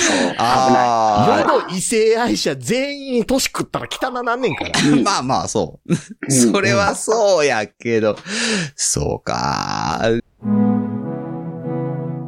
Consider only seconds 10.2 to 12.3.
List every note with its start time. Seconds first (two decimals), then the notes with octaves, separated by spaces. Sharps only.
10.41 A2 G#3 B3
11.00 C#3 E3 B3
11.59 C#3 E3 B3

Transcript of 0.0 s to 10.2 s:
そう、危あ世の異性愛者全員年食ったら汚なんねんから。あ。まあまあ、そう。それはそうやけど、そうか。